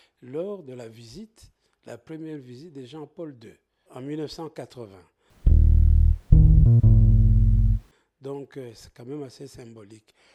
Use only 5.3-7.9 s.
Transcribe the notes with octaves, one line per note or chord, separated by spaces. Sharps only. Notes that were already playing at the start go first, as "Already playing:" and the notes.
D#1 G#1
D#1 A1 D#3
A#2
F#1 A2